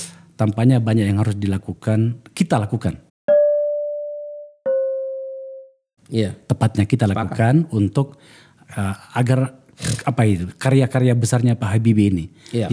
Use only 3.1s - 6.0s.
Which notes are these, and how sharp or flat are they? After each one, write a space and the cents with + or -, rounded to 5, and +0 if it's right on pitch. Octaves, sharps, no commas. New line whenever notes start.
D5 +5
C5 +30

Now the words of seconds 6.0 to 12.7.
Iya. Tepatnya kita lakukan untuk eh, agar apa itu karya-karya besarnya Pak Habibie ini Iya.